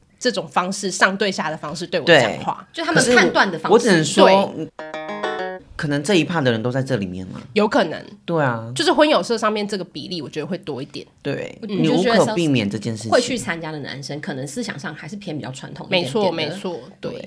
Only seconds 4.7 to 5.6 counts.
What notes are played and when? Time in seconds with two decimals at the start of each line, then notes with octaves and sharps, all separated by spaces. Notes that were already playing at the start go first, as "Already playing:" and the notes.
4.79 D#3
4.94 D#3
5.09 G#3
5.23 D#3 F#4 A4
5.39 F#3